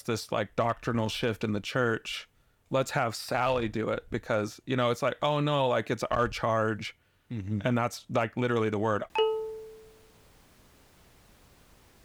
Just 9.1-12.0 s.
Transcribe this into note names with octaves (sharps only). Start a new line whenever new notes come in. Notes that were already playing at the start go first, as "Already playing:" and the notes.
A4 A5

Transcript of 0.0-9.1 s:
this like doctrinal shift in the church. Let's have Sally do it because, you know, it's like, oh no, like it's our charge. Mm-hmm. And that's like literally the word,